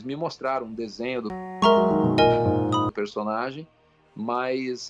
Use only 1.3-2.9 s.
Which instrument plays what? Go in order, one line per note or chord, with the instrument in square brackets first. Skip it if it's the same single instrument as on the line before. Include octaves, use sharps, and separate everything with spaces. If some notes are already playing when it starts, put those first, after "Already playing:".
Already playing: [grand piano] F#3
[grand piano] G#3 [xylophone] A#4 E5 A#5 C#6
[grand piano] F#3
D#3
B2
[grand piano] A#2 [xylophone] A#4 D#5 G#5
[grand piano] G#2
[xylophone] B5 D#6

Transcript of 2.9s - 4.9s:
personagem, mas